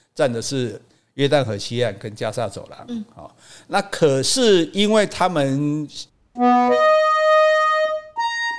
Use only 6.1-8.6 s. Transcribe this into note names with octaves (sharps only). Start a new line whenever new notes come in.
B3
D#5
A#5